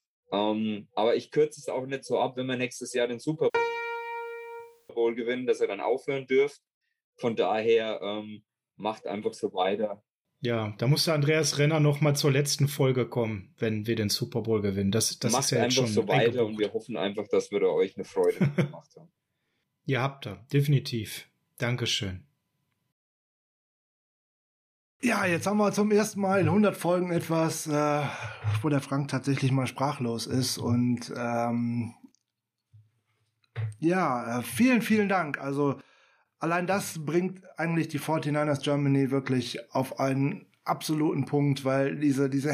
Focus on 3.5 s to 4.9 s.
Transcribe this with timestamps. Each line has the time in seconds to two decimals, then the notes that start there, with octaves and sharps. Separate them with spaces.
3.54 A#4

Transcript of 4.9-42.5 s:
Bowl gewinnen, dass er dann aufhören dürft. Von daher ähm, macht einfach so weiter. Ja, da muss der Andreas Renner noch mal zur letzten Folge kommen, wenn wir den Super Bowl gewinnen. Das, das macht ist ja einfach schon so weiter und wir hoffen einfach, dass wir da euch eine Freude gemacht haben. Ihr habt da, definitiv. Dankeschön. Ja, jetzt haben wir zum ersten Mal in 100 Folgen etwas, äh, wo der Frank tatsächlich mal sprachlos ist und ähm, ja, äh, vielen, vielen Dank. Also allein das bringt eigentlich die 49ers Germany wirklich auf einen absoluten Punkt, weil diese, diese